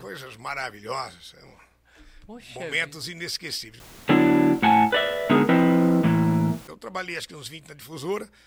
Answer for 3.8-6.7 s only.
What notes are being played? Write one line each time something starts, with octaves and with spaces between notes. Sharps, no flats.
D3 F#3 B3 D4 E4
A2 F#5 G#5 A5
B4 D5 E5
D3 G#3 B3 D#4 G#4 A#4
F3 C4 E4 B4 D#5
A2 E3 A#3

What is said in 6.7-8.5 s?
Eu trabalhei acho que uns 20 na difusora,